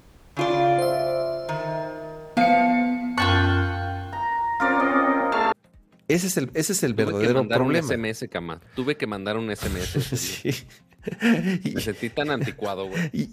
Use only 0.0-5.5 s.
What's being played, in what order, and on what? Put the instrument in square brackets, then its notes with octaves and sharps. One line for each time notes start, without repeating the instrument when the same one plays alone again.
[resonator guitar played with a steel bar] C#3 F4 D5
[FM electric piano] C5 E5
[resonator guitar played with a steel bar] D#3
[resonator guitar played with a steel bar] F3 F5 [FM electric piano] B3 C#7
[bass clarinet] F#2 [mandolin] F4 G5 F#6 [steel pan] A5 C#6
[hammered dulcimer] A#5
[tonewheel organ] C4 C#4 [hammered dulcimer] F4 A#4 D5
[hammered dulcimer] D#5
[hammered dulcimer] A3 [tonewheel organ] G#4 A5 F6